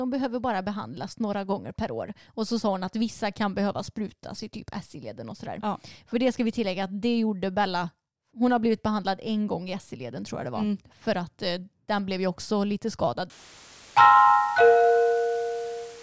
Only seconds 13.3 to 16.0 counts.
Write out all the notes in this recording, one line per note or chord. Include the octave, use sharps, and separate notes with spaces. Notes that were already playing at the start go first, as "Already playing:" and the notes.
G#5 A#5 C6 E6 F6 A#6
A#4 F5 F#6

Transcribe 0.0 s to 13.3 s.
De behöver bara behandlas några gånger per år. Och så sa hon att vissa kan behöva sprutas i typ SI-leden och sådär. Ja. För det ska vi tillägga att det gjorde Bella. Hon har blivit behandlad en gång i SI-leden tror jag det var. Mm. För att eh, den blev ju också lite skadad